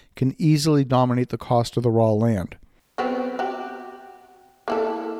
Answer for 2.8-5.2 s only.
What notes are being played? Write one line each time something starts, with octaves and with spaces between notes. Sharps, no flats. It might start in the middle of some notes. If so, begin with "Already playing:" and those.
F#3 B3 C4
F#4 G4
A#3 E4 A4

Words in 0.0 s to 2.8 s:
can easily dominate the cost of the raw land.